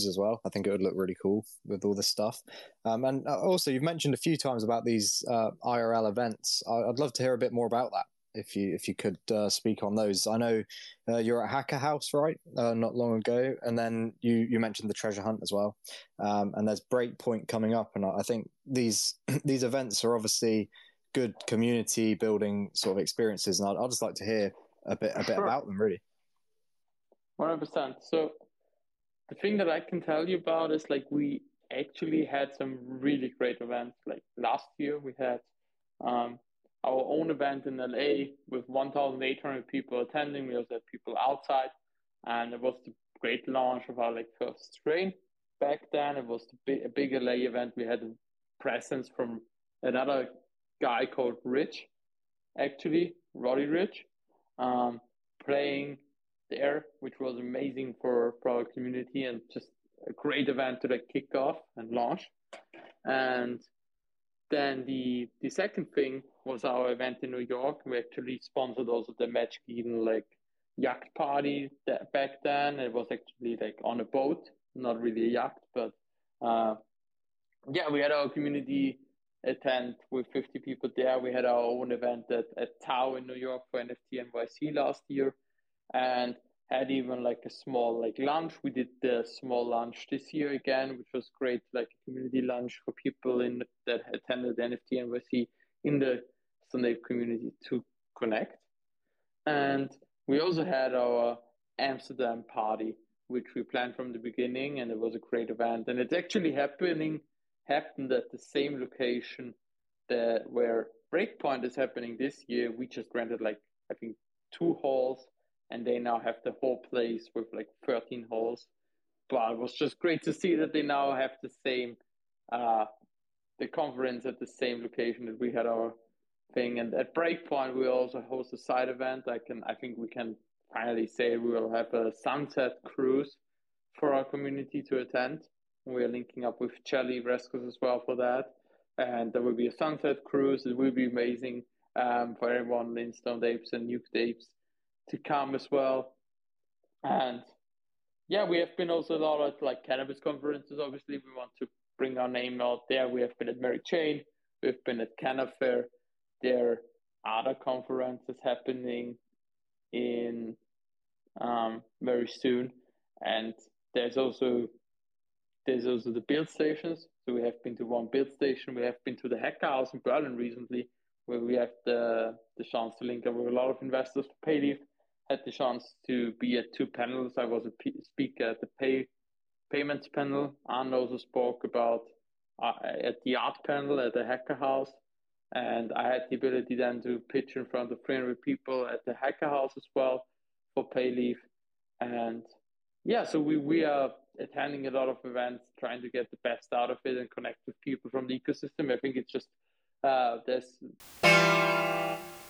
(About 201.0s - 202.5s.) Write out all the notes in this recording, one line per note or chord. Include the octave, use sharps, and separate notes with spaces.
E3 G3 F4